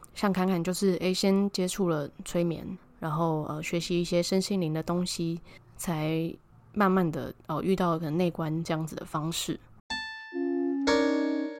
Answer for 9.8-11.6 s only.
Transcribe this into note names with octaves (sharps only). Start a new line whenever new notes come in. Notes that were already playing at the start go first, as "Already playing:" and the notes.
A5
C#4 F4
D4 D#4 A#4 C#5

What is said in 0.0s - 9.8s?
像侃侃就是诶，先接触了催眠。然后呃，学习一些身心灵的东西，才慢慢的哦遇到可能内观这样子的方式。